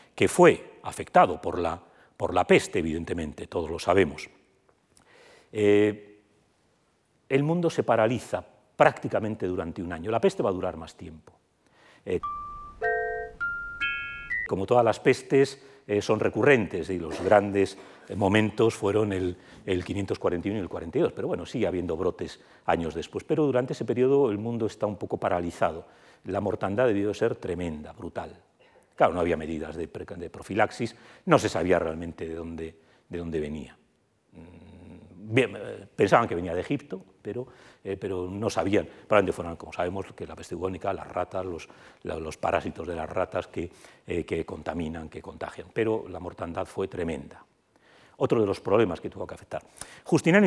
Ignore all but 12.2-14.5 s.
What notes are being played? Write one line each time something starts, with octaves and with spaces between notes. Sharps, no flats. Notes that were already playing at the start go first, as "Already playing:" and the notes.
D6
A4 B4 F5 G6 A#6
F6
F6 G#6 C#7 D#7 E7 G7
A#6 B6